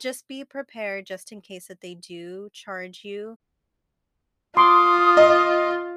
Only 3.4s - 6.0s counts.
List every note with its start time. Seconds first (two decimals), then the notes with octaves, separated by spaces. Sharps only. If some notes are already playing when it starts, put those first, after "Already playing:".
4.57 F4 C6 D6 D#6
5.17 D#5